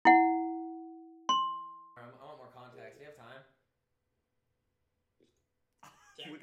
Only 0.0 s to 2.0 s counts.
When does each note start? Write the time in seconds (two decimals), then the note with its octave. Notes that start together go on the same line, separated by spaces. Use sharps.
0.05 E4 F#5
1.29 C6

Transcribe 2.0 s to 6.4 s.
I'm- I want more context. We have time. Look